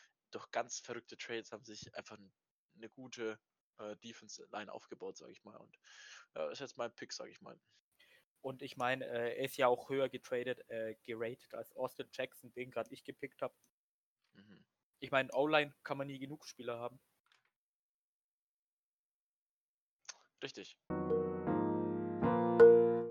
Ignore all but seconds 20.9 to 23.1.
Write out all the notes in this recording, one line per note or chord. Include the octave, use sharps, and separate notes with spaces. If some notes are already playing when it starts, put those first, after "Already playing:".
Already playing: F2 D#3 F#3 B3 F#4
A#4
G#2 F3 A#3 D#4
A#2 F3 A#3 F4 B4
A#4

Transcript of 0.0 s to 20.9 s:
durch ganz verrückte Trades haben sich einfach eine gute äh, Defense-Line aufgebaut, sag ich mal. Und äh, ist jetzt mein Pick, sag ich mal. Und ich meine, äh, er ist ja auch höher getradet, äh, geratet als Austin Jackson, den gerade ich gepickt habe. Mhm. Ich meine, O-Line kann man nie genug Spieler haben. Richtig.